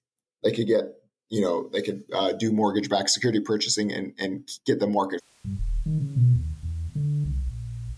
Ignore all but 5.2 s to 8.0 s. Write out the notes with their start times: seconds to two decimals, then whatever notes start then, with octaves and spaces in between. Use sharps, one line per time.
5.44 G2
5.58 D#1
5.86 D#3
6.00 C#3
6.16 B2
6.35 D#2
6.63 E2
6.95 D3
7.25 C2
7.46 A#1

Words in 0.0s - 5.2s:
they could get, you know, they could uh, do mortgage backed security purchasing and, and get the market